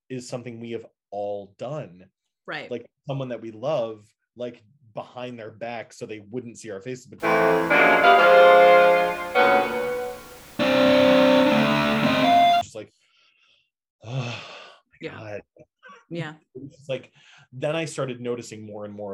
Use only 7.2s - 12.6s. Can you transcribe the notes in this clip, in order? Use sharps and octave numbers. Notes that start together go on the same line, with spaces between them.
F2 A2 D#3 E3
F#2 F3 F#3 G#3 A#3 D4
G4 B4 D#5 F5
F3 G#3 D4 F4 C5
D2 A#2 B3 C#4 B4 F#5
C4 D4
A3 D4
C4 D#5
F5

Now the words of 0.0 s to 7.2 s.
is something we have all done. Right. Like someone that we love like behind their back so they wouldn't see our faces, but